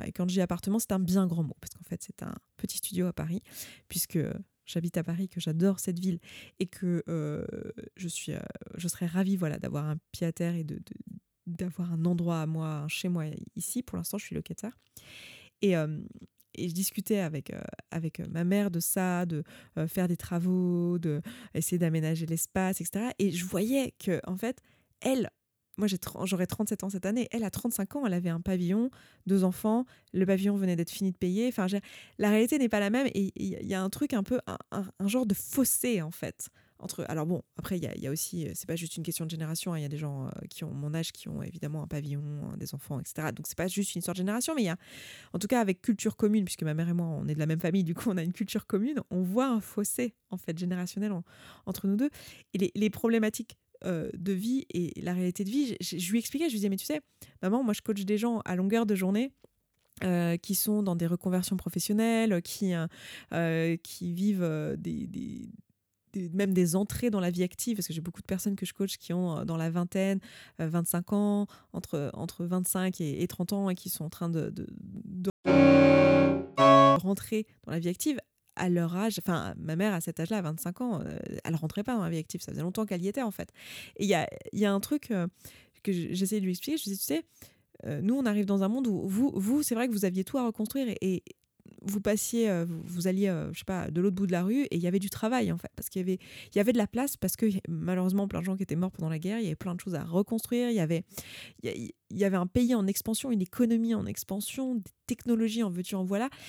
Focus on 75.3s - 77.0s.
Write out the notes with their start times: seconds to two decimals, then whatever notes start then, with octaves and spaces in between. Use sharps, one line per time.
75.46 F#2 D#3 F#3 G3 C#4 F4
76.58 C#3 C#5 E5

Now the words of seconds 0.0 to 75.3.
Et quand je dis appartement, c'est un bien grand mot, parce qu'en fait, c'est un petit studio à Paris, puisque j'habite à Paris, que j'adore cette ville, et que euh, je, suis, euh, je serais ravie voilà, d'avoir un pied à terre et de, d'avoir un endroit à moi, chez moi ici. Pour l'instant, je suis locataire. Et, euh, et je discutais avec, avec ma mère de ça, de faire des travaux, de d'aménager l'espace, etc. Et je voyais que, en fait, elle, moi, j'aurais 37 ans cette année. Elle a 35 ans, elle avait un pavillon, deux enfants. Le pavillon venait d'être fini de payer. Enfin, la réalité n'est pas la même. Et il y a un truc un peu, un, genre de fossé, en fait. Entre, alors bon, après, il y, a, aussi, c'est pas juste une question de génération. Hein. Il y a des gens euh, qui ont mon âge qui ont évidemment un pavillon, des enfants, etc. Donc, c'est pas juste une histoire de génération, mais il y a, en tout cas, avec culture commune, puisque ma mère et moi, on est de la même famille, du coup, on a une culture commune, on voit un fossé, en fait, générationnel entre nous deux. Et les problématiques euh, de vie et la réalité de vie, je, lui expliquais, je lui disais, mais tu sais, maman, moi je coach des gens à longueur de journée. Euh, qui sont dans des reconversions professionnelles, qui, euh, qui vivent des, même des entrées dans la vie active, parce que j'ai beaucoup de personnes que je coach qui ont dans la vingtaine, 25 ans, entre, entre 25 et, 30 ans, et qui sont en train de, de